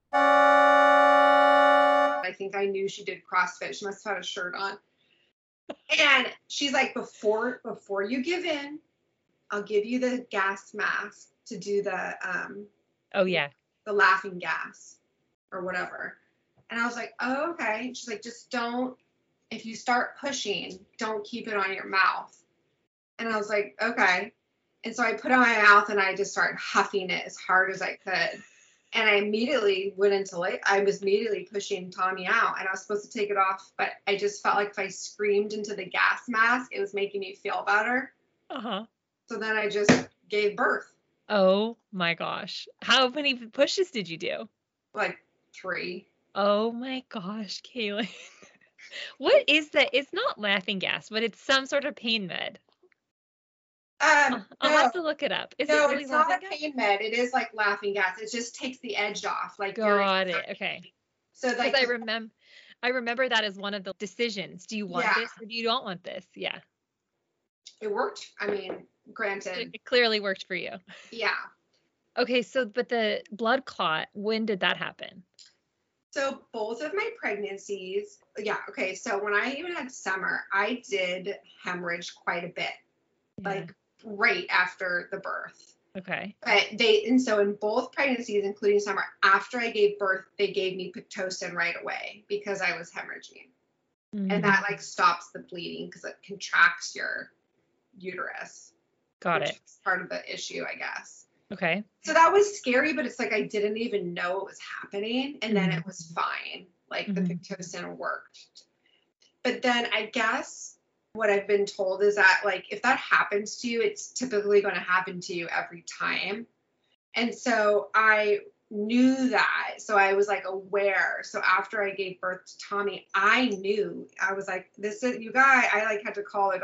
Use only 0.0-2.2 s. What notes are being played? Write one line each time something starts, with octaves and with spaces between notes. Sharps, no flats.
C#4 D5 F#5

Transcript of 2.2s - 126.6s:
I think I knew she did CrossFit. She must have had a shirt on. And she's like, before before you give in, I'll give you the gas mask to do the um Oh yeah. the laughing gas or whatever. And I was like, oh, okay. And she's like, just don't, if you start pushing, don't keep it on your mouth. And I was like, okay. And so I put it on my mouth and I just started huffing it as hard as I could. And I immediately went into like, I was immediately pushing Tommy out and I was supposed to take it off, but I just felt like if I screamed into the gas mask, it was making me feel better. Uh huh. So then I just gave birth, Oh my gosh. How many pushes did you do? like three. Oh my gosh, Kaylan. what is that? It's not laughing gas, but it's some sort of pain med. Um, I'll no. have to look it up. Is no, it really it's not a gas? pain med. It is like laughing gas. It just takes the edge off. Like Got it. Okay. So Because like I remember, I remember that as one of the decisions. Do you want Yeah. this or do you don't want this? Yeah. it worked. I mean, granted, it clearly worked for you. yeah. Okay. So, but the blood clot, when did that happen? So both of my pregnancies, yeah. Okay. So when I even had summer, I did hemorrhage quite a bit, like right after the birth. okay. But they and so in both pregnancies, including summer, after I gave birth, they gave me Pitocin right away because I was hemorrhaging. Mhm. and that like stops the bleeding because it contracts your uterus. Got it. part of the issue, I guess. Okay. So that was scary, but it's like I didn't even know it was happening, and then Mhm. it was fine. Like the Mhm. Pitocin worked. But then I guess what I've been told is that like if that happens to you, it's typically going to happen to you every time. And so I knew that. So I was like aware. So after I gave birth to Tommy, I knew. I was like, this is you guys, I like had to call it.